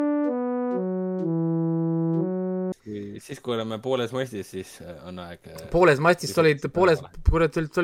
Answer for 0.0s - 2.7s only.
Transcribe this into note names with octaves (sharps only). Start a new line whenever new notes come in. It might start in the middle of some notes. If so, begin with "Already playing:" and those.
Already playing: D4
B3
F#3
E3
F#3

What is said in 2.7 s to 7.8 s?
siis, kui oleme pooles mastis, siis äh, on aeg pooles mastis olid, pooles, kurat, sa